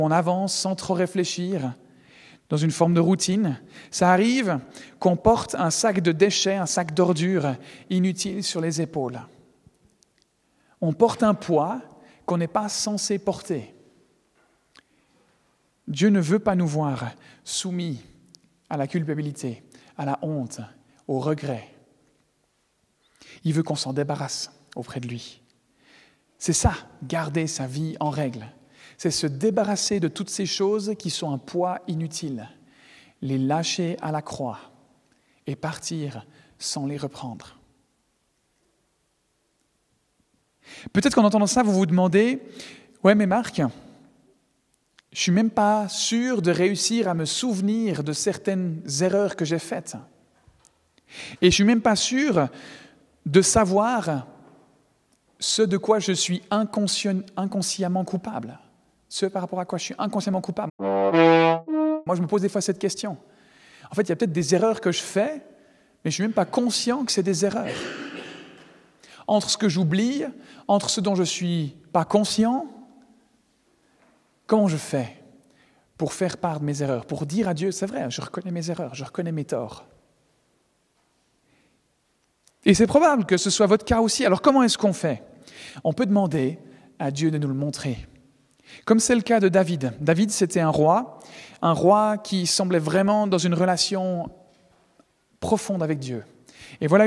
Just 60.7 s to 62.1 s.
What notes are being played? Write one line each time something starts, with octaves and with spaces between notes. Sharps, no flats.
G2
E3
D#4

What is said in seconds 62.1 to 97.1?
Moi, je me pose des fois cette question. En fait, il y a peut-être des erreurs que je fais, mais je ne suis même pas conscient que c'est des erreurs. Entre ce que j'oublie, entre ce dont je ne suis pas conscient, comment je fais pour faire part de mes erreurs, pour dire à Dieu, c'est vrai, je reconnais mes erreurs, je reconnais mes torts. Et c'est probable que ce soit votre cas aussi. Alors comment est-ce qu'on fait? On peut demander à Dieu de nous le montrer. Comme c'est le cas de David. David, c'était un roi, un roi qui semblait vraiment dans une relation profonde avec Dieu. Et voilà